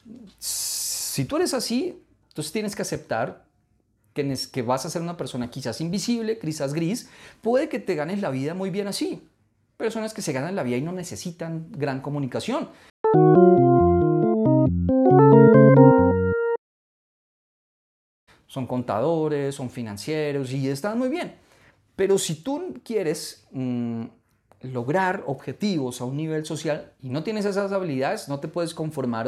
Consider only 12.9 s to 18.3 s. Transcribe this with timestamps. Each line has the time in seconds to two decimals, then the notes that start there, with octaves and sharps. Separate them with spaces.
13.04 A4
13.14 D#3 F#4
13.35 F#3 F4
13.58 C3
13.80 F2
14.02 D#3
14.23 A3
14.45 C3 D#4
14.67 F2
14.89 C4
15.05 F#4
15.11 C#3
15.19 A4
15.32 A3 A#4
15.54 C#3 C5
15.76 C4 A#4
15.98 F#2